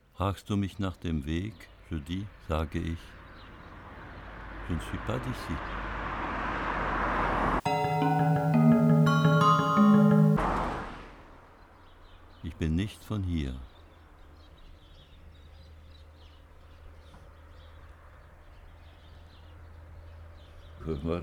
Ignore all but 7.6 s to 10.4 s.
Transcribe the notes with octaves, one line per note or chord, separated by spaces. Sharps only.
D#3 F#5 A#5
D#3
C#4
D#3
D#3
A#3
D#3
D#3
D#3 C#6 F6
D#3
D#3 C6 D#6
D#3
G#3
D#3
D#3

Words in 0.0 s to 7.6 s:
fragst du mich nach dem Weg, je dis, sage ich, je ne suis pas d'ici.